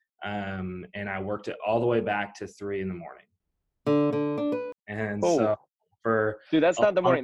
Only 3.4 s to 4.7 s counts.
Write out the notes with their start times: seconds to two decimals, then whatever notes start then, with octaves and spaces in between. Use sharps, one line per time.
3.86 D3
4.13 D3
4.38 D4
4.52 B4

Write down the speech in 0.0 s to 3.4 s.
um, and I worked it all the way back to three in the morning.